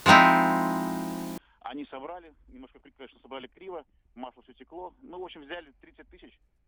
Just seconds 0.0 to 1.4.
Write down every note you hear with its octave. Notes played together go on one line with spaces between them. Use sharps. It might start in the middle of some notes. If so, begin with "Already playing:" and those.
F3 G#3 C4 D#4 E4